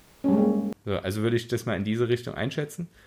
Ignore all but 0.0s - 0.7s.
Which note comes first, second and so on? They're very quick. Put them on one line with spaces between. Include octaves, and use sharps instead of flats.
C#4 G3 G#3 A#3